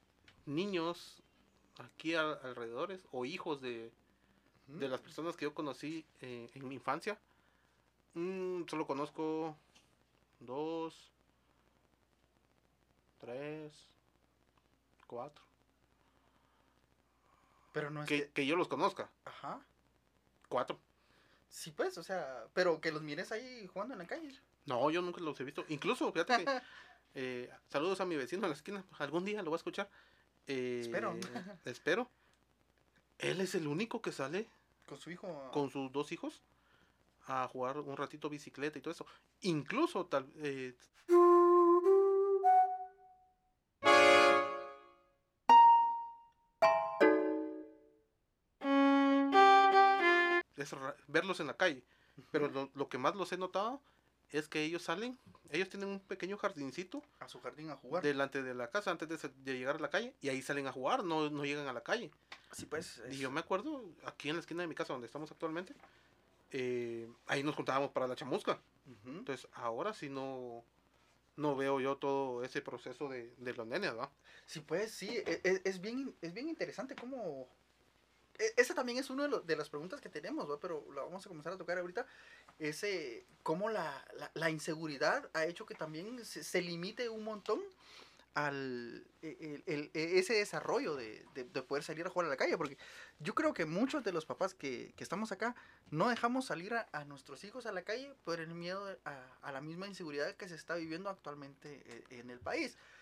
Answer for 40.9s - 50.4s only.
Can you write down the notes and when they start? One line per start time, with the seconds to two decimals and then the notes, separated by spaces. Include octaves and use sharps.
41.10 F4
41.84 G4
42.43 F#5
43.86 D4 F4 G#4 C#5
45.49 A#5
46.62 E5 G#5 A#5 C6
47.01 D#4 F#4 A4 C#5 D5
48.63 C#4
49.33 G4
49.73 G4
50.02 F4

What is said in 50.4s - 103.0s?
es verlos en la calle. Pero lo, lo que más los he notado es que ellos salen, ellos tienen un pequeño jardincito A su jardín a jugar. delante de la casa antes de, de llegar a la calle y ahí salen a jugar, no, no llegan a la calle. Sí, pues... Y yo me acuerdo, aquí en la esquina de mi casa donde estamos actualmente, eh, ahí nos juntábamos para la chamusca. Entonces ahora sí no, no veo yo todo ese proceso de, de los nenes, ¿va? Sí, pues sí, e- e- es, bien, es bien interesante cómo... e- Esa también es una de, de las preguntas que tenemos, ¿va? pero la vamos a comenzar a tocar ahorita. Es eh, cómo la, la, la inseguridad ha hecho que también se, se limite un montón al el- el- el- ese desarrollo de, de- de poder salir a jugar a la calle. Porque yo creo que muchos de los papás que, que estamos acá no dejamos salir a, a nuestros hijos a la calle por el miedo a, a la misma inseguridad que se está viviendo actualmente eh, en el país.